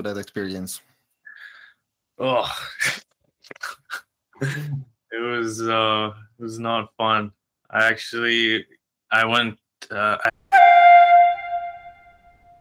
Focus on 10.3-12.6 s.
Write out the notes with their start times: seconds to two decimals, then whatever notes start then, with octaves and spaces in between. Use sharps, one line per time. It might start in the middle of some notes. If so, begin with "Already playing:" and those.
10.52 G5
10.58 F5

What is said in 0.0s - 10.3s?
that experience? Oh. it was uh it was not fun. I actually I went uh, I